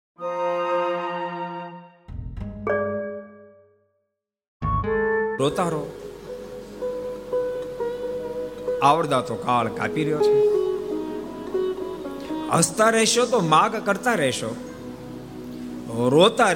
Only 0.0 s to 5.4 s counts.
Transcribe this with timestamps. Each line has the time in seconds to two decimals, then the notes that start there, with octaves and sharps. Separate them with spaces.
0.21 F3 C5 A#5 D#6
2.08 E1 A1
2.37 G2 G#3
2.67 G#4 D5
4.62 G#1 D2 C#6
4.84 G#3 A4